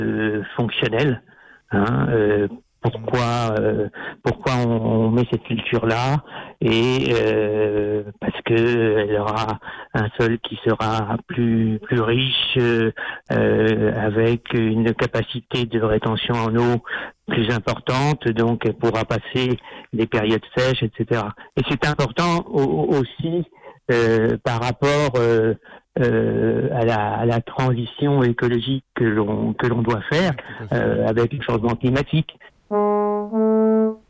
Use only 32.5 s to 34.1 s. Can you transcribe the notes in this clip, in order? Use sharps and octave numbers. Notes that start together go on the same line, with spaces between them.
G#3
A3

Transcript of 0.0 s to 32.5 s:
fonctionnels. Hein, pourquoi, euh, pourquoi on, on met cette culture là et euh, parce que elle aura un sol qui sera plus plus riche euh, euh, avec une capacité de rétention en eau plus importante, donc elle pourra passer les périodes sèches, etc. Et c'est important au- aussi euh, par rapport euh, à, la, à la transition écologique que l'on que l'on doit faire euh, avec le changement climatique.